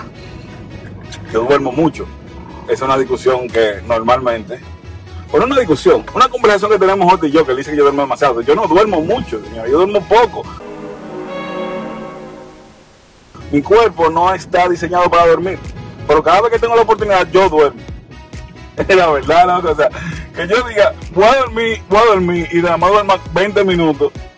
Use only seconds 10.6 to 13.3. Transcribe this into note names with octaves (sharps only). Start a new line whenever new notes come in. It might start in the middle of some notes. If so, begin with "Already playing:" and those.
Already playing: D#3 G#3 B3 D4
D#3 F#3 A3 C4
C#5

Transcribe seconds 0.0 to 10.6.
Yo duermo mucho. Es una discusión que normalmente, por una discusión, una conversación que tenemos Jota y yo, que él dice que yo duermo demasiado. Yo no duermo mucho, señor, yo duermo poco.